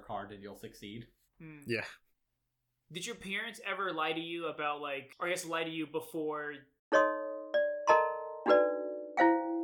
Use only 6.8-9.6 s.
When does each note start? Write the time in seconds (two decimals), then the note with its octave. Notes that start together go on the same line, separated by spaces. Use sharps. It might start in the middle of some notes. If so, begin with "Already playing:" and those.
6.92 D#4 A4 C#5 D#5 C6 D#6
7.54 D5
7.87 A4 A#4 D#5 A5 A#5 C6
8.46 D4 D#4 F#4 A4 B4 D5
9.17 E4 C5 F5 G5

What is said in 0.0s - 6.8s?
hard and you'll succeed. Hmm. yeah. Did your parents ever lie to you about like, or I guess lie to you before